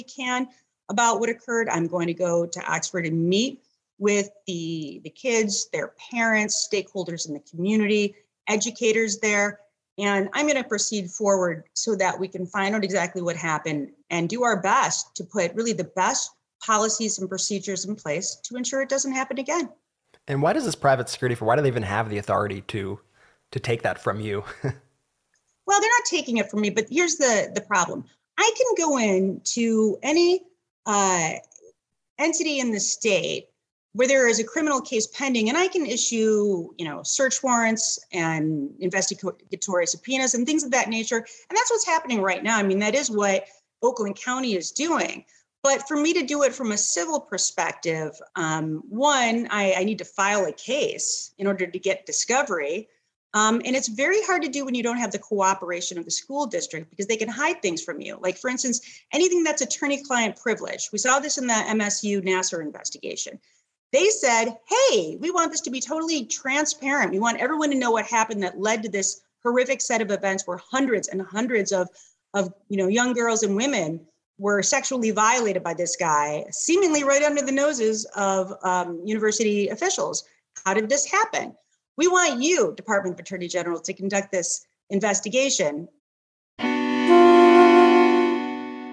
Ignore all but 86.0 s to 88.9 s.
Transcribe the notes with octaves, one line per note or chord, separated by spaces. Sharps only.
B3 D4 F#4
F4